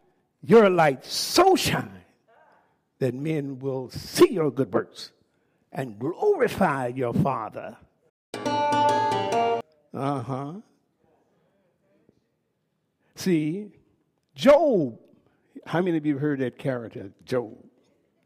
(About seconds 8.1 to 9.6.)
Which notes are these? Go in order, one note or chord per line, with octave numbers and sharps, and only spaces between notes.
G#2
D4
D4
G#4
G3
A#3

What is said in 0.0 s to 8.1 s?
your light so shine that men will see your good works and glorify your Father.